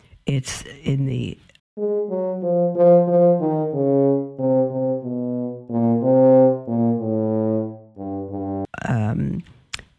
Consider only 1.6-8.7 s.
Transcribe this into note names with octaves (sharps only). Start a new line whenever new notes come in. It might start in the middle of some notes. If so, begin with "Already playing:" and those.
G#3
F#3
F3
F3
F3
D#3
C#3
C3
C3
B2
A#2
C3
A#2
A2
G2
G2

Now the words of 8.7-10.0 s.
um,